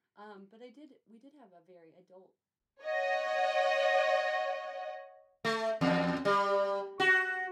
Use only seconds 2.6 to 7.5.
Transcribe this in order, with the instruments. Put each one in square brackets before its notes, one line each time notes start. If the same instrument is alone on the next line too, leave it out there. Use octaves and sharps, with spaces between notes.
[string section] C#5 D#5 F#5
[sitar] A3
E2
G3
F#4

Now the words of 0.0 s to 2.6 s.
Um, but I did. We did have a very adult